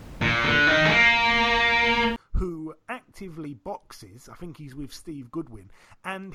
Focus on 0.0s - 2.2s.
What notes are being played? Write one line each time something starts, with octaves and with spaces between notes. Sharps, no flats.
A#2
D3
D#3
G#3
A#3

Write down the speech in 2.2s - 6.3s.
who actively boxes. I think he's with Steve Goodwin. And